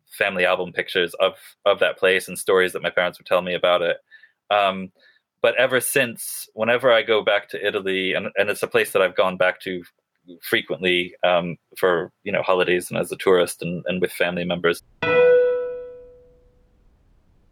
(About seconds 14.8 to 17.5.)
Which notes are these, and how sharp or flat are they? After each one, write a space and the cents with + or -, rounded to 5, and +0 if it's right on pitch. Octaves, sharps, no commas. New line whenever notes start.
B4 +0 E5 +0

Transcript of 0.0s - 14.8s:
family album pictures of of that place and stories that my parents would tell me about it. Um, but ever since, whenever I go back to Italy, and, and it's a place that I've gone back to frequently um, for you know holidays and as a tourist and, and with family members